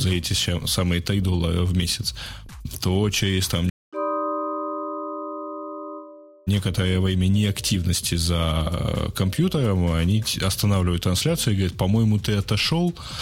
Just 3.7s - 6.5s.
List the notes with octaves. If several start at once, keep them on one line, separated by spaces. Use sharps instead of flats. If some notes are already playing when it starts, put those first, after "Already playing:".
D#4 G4 D5 B5 C6 D#6